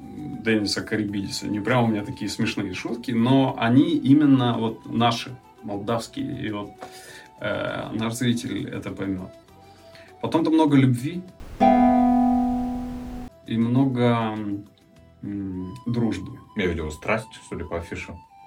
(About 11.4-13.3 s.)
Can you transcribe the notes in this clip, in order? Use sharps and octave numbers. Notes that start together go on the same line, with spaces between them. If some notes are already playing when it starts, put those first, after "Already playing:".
B3 E5 F5 G5